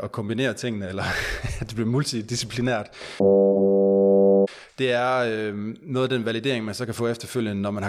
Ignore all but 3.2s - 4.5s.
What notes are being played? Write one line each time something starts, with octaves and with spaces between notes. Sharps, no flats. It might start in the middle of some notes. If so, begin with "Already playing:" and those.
Already playing: G2
G2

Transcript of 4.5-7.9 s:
det er øh, noget af den validering, man så kan få efterfølgende, når man har